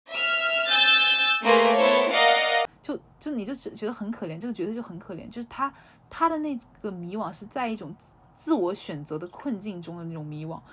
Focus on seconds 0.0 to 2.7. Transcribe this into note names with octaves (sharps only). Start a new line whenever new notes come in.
E5 F6
G#5 E6 G6 A6
A3 A#3 G#4 B4 C6
B3 E4 A4 C5 C#5
A#4 D5 D#5 F5 F#5 A#5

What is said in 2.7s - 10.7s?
就就你就觉得很可怜，这个角色就很可怜，就是他他的那个迷惘是在一种自我选择的困境中的那种迷惘，